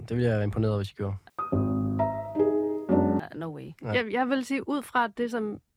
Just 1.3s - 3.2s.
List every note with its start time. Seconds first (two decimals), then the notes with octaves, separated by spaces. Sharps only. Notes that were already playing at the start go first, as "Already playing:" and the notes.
1.39 D#6
1.52 G#1
1.99 E5 A#5
2.35 D#4 G#4
2.89 F#2 G#3 B3 D4